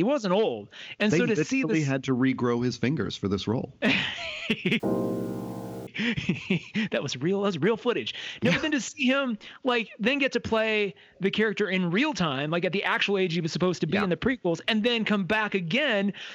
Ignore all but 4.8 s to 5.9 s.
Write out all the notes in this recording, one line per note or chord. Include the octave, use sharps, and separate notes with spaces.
C2 A#2 F#3 C4 D#4